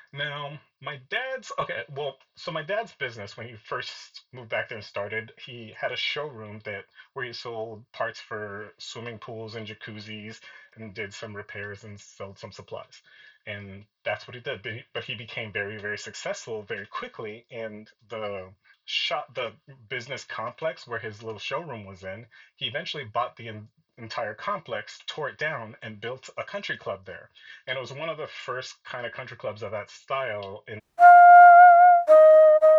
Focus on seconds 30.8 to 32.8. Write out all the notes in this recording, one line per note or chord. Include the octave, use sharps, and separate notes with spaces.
F5
D#5
D#5